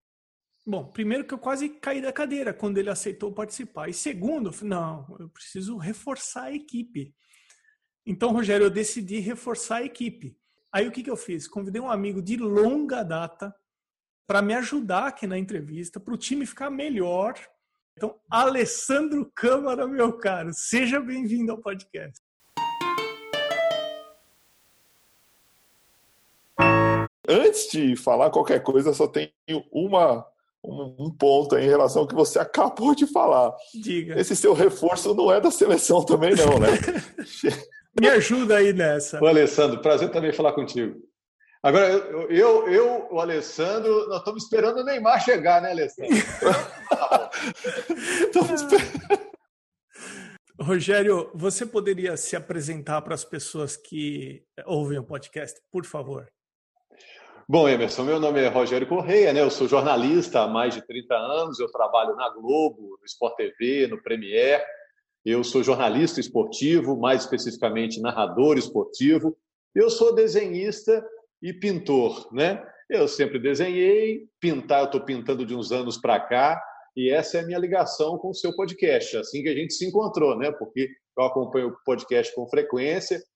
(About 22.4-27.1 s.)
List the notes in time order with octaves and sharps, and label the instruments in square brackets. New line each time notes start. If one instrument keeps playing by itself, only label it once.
[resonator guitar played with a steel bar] A#5
F4
A4
D5
E5
D#5
[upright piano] A1 E7 [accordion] C#5 A#5 C#6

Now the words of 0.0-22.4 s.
Bom, primeiro que eu quase caí da cadeira quando ele aceitou participar. E segundo, não, eu preciso reforçar a equipe. Então, Rogério, eu decidi reforçar a equipe. Aí o que, que eu fiz? Convidei um amigo de longa data para me ajudar aqui na entrevista, para o time ficar melhor. Então, Alessandro Câmara, meu caro, seja bem-vindo ao podcast.